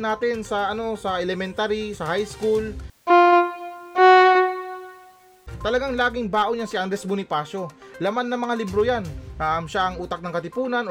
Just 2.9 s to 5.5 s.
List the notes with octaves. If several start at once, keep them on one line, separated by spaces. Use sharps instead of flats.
F4
F#4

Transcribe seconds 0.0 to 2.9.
natin sa ano sa elementary, sa high school,